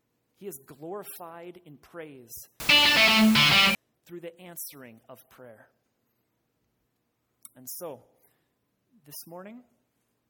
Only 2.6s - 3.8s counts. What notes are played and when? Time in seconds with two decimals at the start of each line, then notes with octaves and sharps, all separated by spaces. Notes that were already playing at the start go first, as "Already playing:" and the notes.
2.70 D4
2.86 D4
2.97 A3
3.08 A3
3.36 D3
3.52 G3